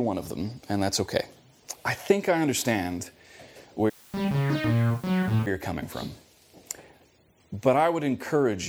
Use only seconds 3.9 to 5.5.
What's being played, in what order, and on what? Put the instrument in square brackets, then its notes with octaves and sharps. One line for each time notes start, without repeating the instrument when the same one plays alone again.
[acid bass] G3
C#3
D#4
A#2
F#3
A2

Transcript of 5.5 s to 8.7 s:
you're coming from. But I would encourage